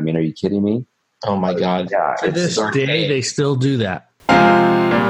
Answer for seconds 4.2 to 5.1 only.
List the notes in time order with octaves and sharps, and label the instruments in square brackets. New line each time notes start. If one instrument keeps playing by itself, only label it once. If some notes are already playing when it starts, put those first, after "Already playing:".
[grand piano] C3 F3 G#3 C4 F5 G#5
A#2 G3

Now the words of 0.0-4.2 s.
I mean, are you kidding me? Oh my God. Yeah. To this day they still do that.